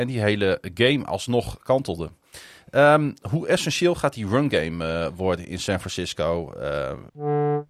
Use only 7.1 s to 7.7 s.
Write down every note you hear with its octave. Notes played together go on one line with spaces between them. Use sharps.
D3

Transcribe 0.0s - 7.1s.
En die hele game alsnog kantelde. Ehm, hoe essentieel gaat die run game eh, worden in San Francisco,